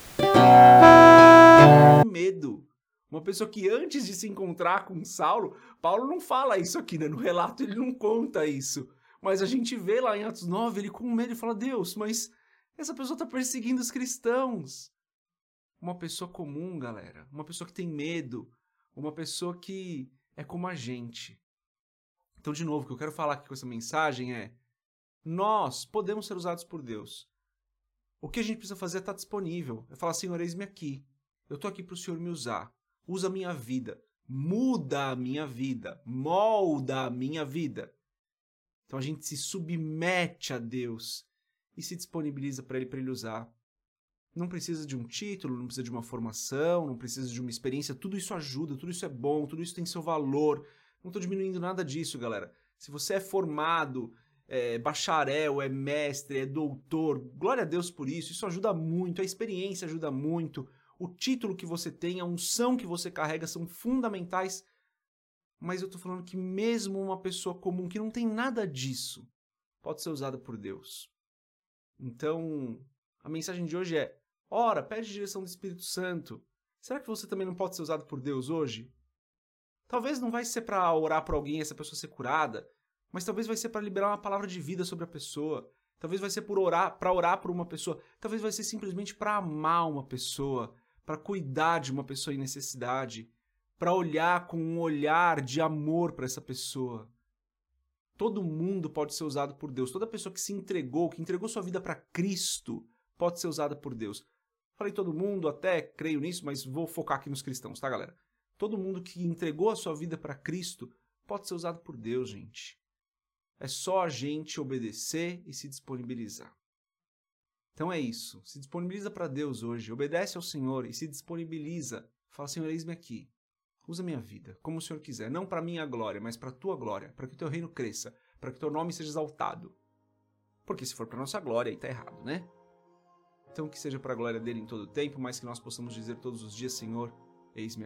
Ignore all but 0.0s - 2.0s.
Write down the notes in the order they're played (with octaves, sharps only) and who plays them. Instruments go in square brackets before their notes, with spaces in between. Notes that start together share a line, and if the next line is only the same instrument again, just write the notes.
[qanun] G4 D5
B2 F#3 C#4
[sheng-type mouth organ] E4
[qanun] G#5
B2 D3 A5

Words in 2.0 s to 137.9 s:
medo. Uma pessoa que antes de se encontrar com Saulo, Paulo não fala isso aqui, né? No relato ele não conta isso. Mas a gente vê lá em Atos 9, ele com medo e fala: Deus, mas essa pessoa está perseguindo os cristãos uma pessoa comum, galera. Uma pessoa que tem medo. Uma pessoa que é como a gente. Então, de novo, o que eu quero falar aqui com essa mensagem é: nós podemos ser usados por Deus. O que a gente precisa fazer é estar disponível. É falar, Senhor, eis-me aqui. Eu estou aqui para o Senhor me usar. Usa a minha vida. Muda a minha vida. Molda a minha vida. Então a gente se submete a Deus e se disponibiliza para Ele, para Ele usar. Não precisa de um título, não precisa de uma formação, não precisa de uma experiência. Tudo isso ajuda, tudo isso é bom, tudo isso tem seu valor. Não estou diminuindo nada disso, galera. Se você é formado, é bacharel, é mestre, é doutor, glória a Deus por isso. Isso ajuda muito, a experiência ajuda muito. O título que você tem, a unção que você carrega são fundamentais. Mas eu estou falando que mesmo uma pessoa comum que não tem nada disso pode ser usada por Deus. Então, a mensagem de hoje é: Ora, pede direção do Espírito Santo. Será que você também não pode ser usado por Deus hoje? Talvez não vai ser para orar por alguém e essa pessoa ser curada, mas talvez vai ser para liberar uma palavra de vida sobre a pessoa. Talvez vai ser por orar, para orar por uma pessoa. Talvez vai ser simplesmente para amar uma pessoa, para cuidar de uma pessoa em necessidade, para olhar com um olhar de amor para essa pessoa. Todo mundo pode ser usado por Deus. Toda pessoa que se entregou, que entregou sua vida para Cristo, pode ser usada por Deus. Falei todo mundo, até creio nisso, mas vou focar aqui nos cristãos, tá, galera? Todo mundo que entregou a sua vida para Cristo pode ser usado por Deus, gente. É só a gente obedecer e se disponibilizar. Então é isso. Se disponibiliza para Deus hoje, obedece ao Senhor e se disponibiliza. Fala, Senhor, eis-me aqui. Usa minha vida, como o Senhor quiser, não para minha glória, mas para a tua glória, para que o teu reino cresça, para que o teu nome seja exaltado. Porque se for para nossa glória, aí tá errado, né? Então que seja para a glória dele em todo o tempo, mas que nós possamos dizer todos os dias, Senhor, eis-me